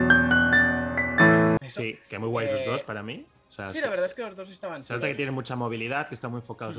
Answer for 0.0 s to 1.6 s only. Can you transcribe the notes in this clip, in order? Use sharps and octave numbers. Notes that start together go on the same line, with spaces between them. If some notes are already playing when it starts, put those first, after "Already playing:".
Already playing: E2 B2 F#3 A6
G6
F#6
A6
B6
A2 E3 A3 A6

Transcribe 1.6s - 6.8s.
Sí, que muy guays los eh, dos para mí. sí, la verdad es que los dos estaban. Se nota que tienen mucha movilidad, que están muy enfocados mm.